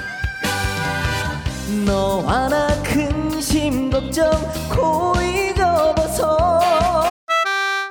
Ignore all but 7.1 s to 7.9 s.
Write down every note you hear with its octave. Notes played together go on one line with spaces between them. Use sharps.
E5
G4